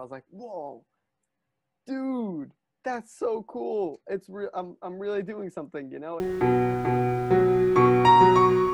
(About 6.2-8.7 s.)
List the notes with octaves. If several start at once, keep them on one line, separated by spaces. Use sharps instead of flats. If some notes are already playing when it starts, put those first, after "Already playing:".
Already playing: F#3
B2
B2
F#3
B2 C#6
A#5
F#3
C#6